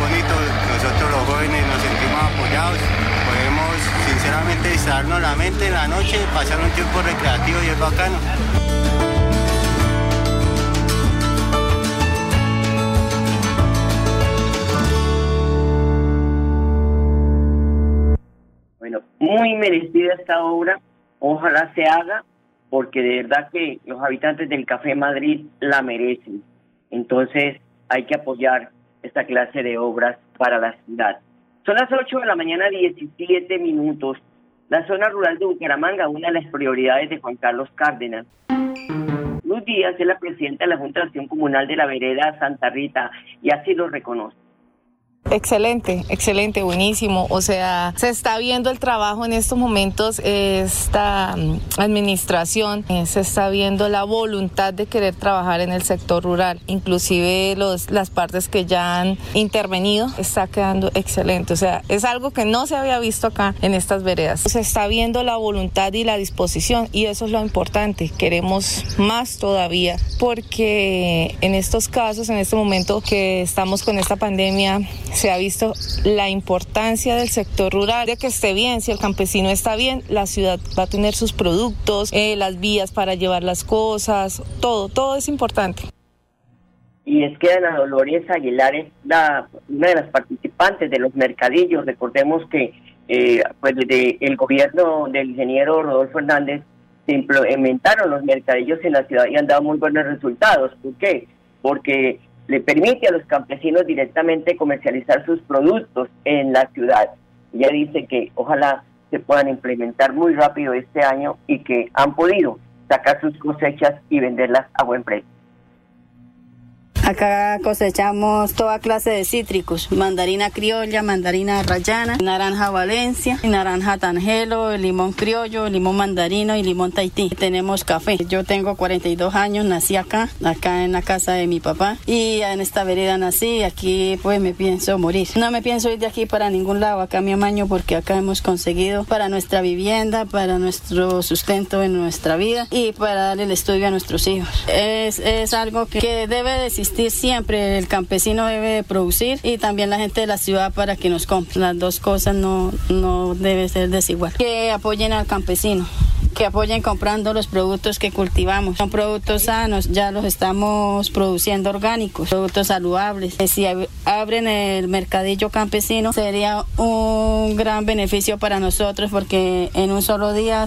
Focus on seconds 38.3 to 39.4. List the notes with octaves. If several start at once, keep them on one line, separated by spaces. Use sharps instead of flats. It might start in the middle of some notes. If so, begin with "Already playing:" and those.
C4
D7
D#3
D3
D#2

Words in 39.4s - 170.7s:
Luz Díaz es la presidenta de la Junta de Acción Comunal de la Vereda Santa Rita y así lo reconoce. Excelente, excelente, buenísimo. O sea, se está viendo el trabajo en estos momentos, esta mm, administración, eh, se está viendo la voluntad de querer trabajar en el sector rural, inclusive los, las partes que ya han intervenido, está quedando excelente. O sea, es algo que no se había visto acá en estas veredas. Se está viendo la voluntad y la disposición y eso es lo importante. Queremos más todavía porque en estos casos, en este momento que estamos con esta pandemia, se ha visto la importancia del sector rural, de que esté bien, si el campesino está bien, la ciudad va a tener sus productos, eh, las vías para llevar las cosas, todo, todo es importante. Y es que Ana Dolores Aguilar es la, una de las participantes de los mercadillos. Recordemos que eh, pues desde el gobierno del ingeniero Rodolfo Hernández se implementaron los mercadillos en la ciudad y han dado muy buenos resultados. ¿Por qué? Porque le permite a los campesinos directamente comercializar sus productos en la ciudad. Ella dice que ojalá se puedan implementar muy rápido este año y que han podido sacar sus cosechas y venderlas a buen precio. Acá cosechamos toda clase de cítricos, mandarina criolla, mandarina rayana, naranja valencia, naranja tangelo, limón criollo, limón mandarino y limón tahití. Tenemos café. Yo tengo 42 años, nací acá, acá en la casa de mi papá y en esta vereda nací aquí pues me pienso morir. No me pienso ir de aquí para ningún lado, acá mi amaño porque acá hemos conseguido para nuestra vivienda, para nuestro sustento en nuestra vida y para darle el estudio a nuestros hijos. Es, es algo que, que debe de existir siempre. El campesino debe producir y también la gente de la ciudad para que nos compre. Las dos cosas no, no ser desigual. Que apoyen al campesino que apoyen comprando los productos que cultivamos. Son productos sanos, ya los estamos produciendo orgánicos, productos saludables. Si abren el mercadillo campesino sería un gran beneficio para nosotros porque en un solo día